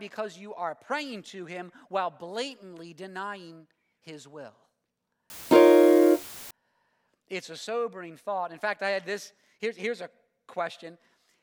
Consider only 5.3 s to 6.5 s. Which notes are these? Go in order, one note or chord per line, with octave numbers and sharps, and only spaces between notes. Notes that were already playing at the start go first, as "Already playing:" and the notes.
D#4 F4 A4 A#4 C#5